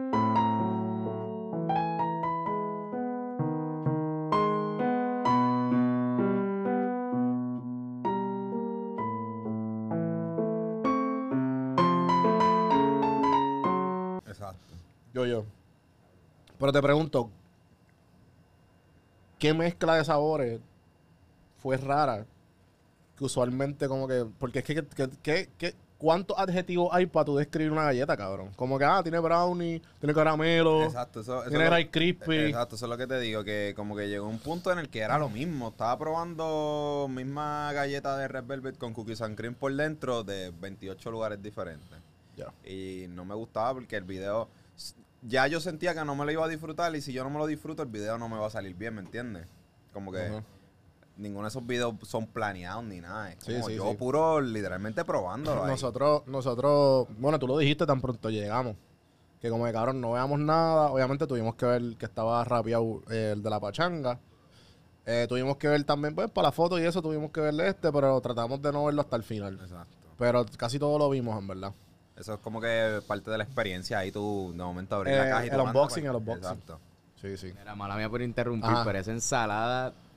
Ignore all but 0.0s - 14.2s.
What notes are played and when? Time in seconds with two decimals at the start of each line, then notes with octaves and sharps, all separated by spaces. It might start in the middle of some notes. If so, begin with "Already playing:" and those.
Already playing: C4
0.13 A2 B5
0.36 A#5
0.59 F#3
1.06 A3
1.53 E3
1.69 G5
1.76 G#5
1.99 E3 A#5
2.23 B5
2.46 G#3 B5
2.92 B3
3.39 D#3
3.86 D#3
4.32 G#3 C6
4.79 B3
5.25 B2 B5
5.71 B2
6.19 G3
6.65 B3
7.12 B2
7.58 B2
8.05 G3 A#5
8.52 A#3
8.98 A2 B5
9.45 A2
9.91 E3
10.38 A3
10.84 C4 C#6
11.31 C3
11.78 F3 C6
12.09 B5
12.24 A3
12.40 B5
12.70 C#3 A#5
13.02 A5
13.18 C#3
13.23 B5
13.33 A#5
13.64 F#3 C6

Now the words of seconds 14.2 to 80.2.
Exacto. Yo, yo. Pero te pregunto, ¿qué mezcla de sabores fue rara? Que usualmente como que... Porque es que, que, que- que- ¿cuántos adjetivos hay para tú describir una galleta, cabrón? Como que, ah, tiene brownie, tiene caramelo, Exacto, eso, eso tiene Rice Krispie. Exacto, eso es lo que te digo, que como que llegó un punto en el que era lo mismo. Estaba probando misma galleta de Red Velvet con cookies and cream por dentro de 28 lugares diferentes. Ya. Y no me gustaba porque el video, ya yo sentía que no me lo iba a disfrutar y si yo no me lo disfruto el video no me va a salir bien, ¿me entiendes? Como que. Ninguno de esos videos son planeados ni nada. Es como sí, yo sí. puro literalmente probándolo. ahí. Nosotros, nosotros, bueno, tú lo dijiste tan pronto llegamos. Que como de cabrón no veamos nada. Obviamente tuvimos que ver que estaba rapeado eh, el de la pachanga. Eh, tuvimos que ver también, pues, para la foto y eso tuvimos que verle este, pero tratamos de no verlo hasta el final. Exacto. Pero casi todo lo vimos, en verdad. Eso es como que parte de la experiencia. Ahí tú de momento abrir Eh, la caja y el unboxing, el unboxing. Exacto. Sí, sí. Mira, mala mía por interrumpir, Ajá. pero esa ensalada